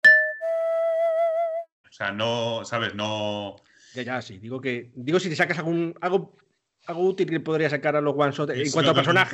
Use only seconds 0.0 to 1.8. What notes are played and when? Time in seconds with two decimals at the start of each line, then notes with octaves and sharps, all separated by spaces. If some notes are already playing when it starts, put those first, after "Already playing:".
0.05 D#5 A6
0.41 E5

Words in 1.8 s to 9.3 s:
O sea, no, ¿sabes? No. Ya, ya, sí. Digo que. Digo si te sacas algún. algo. Algo útil que podría sacar a los one shot en cuanto a personajes.